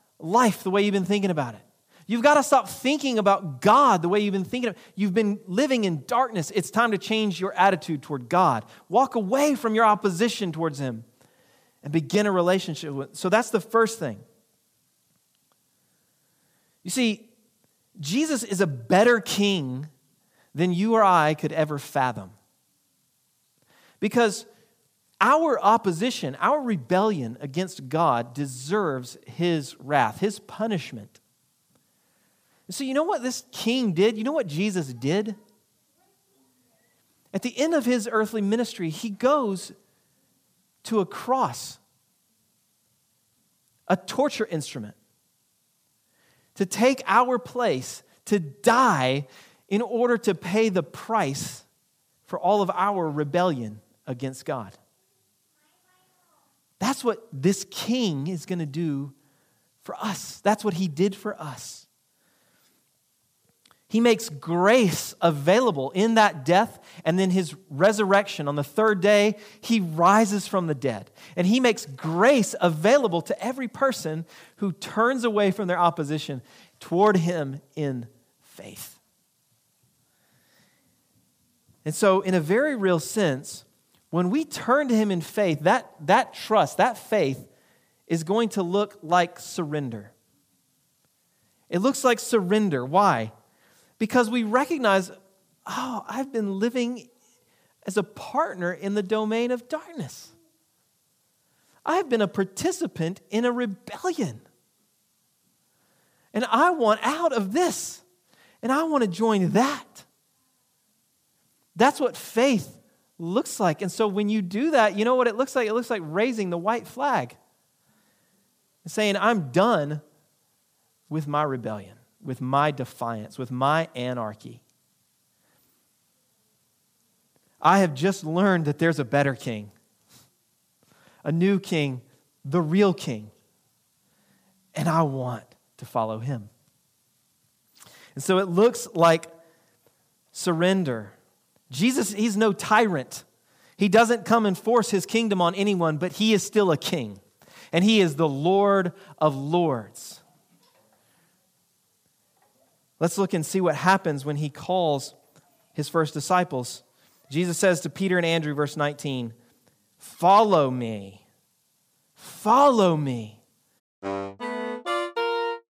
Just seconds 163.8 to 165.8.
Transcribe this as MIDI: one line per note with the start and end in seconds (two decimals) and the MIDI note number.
164.04 164.27 43
164.40 164.75 57
164.40 164.75 59
164.86 165.06 65
164.86 165.06 74
165.16 165.53 65
165.16 165.53 70